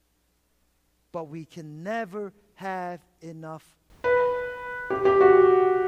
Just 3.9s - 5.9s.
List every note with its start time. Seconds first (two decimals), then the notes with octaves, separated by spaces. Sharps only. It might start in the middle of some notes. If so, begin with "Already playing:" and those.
4.04 B4
4.90 G4
5.05 G4
5.21 F#4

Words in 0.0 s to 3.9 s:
But we can never have enough